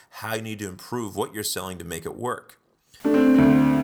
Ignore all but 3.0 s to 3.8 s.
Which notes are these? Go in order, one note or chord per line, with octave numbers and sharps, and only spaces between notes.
A3 D4
C4
D2 C4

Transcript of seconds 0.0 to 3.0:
how you need to improve what you're selling to make it work.